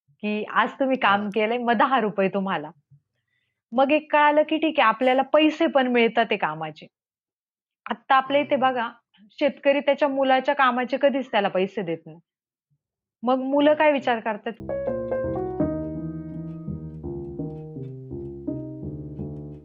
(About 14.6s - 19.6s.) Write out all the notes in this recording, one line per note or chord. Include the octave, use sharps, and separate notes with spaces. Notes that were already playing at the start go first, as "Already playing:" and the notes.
Already playing: C2
C#5
A#2 C5
C5
C2
F#4
D#2 D#4
E3
E3
D#2
C#2
D#3
C3
C#2
C3 D#4
D2
D2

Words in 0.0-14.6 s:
की आज तुम्ही काम. केलंय मग दहा रुपये तुम्हाला मग एक कळालं की ठीक आहे आपल्याला पैसे पण मिळतात ते कामाचे आता आपल्या इथे. बघा शेतकरी त्याच्या मुलाच्या कामाचे कधीच त्याला पैसे देत नाही मग मुलं काय विचार करतात